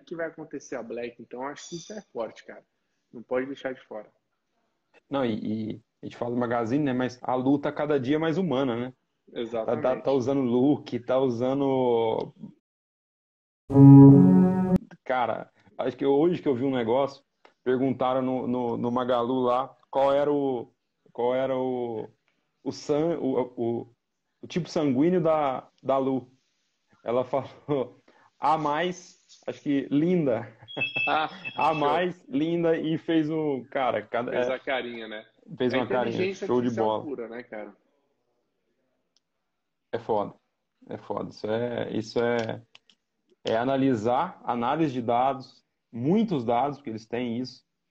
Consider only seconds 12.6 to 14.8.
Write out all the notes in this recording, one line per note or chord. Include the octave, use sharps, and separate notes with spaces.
C#3
F#3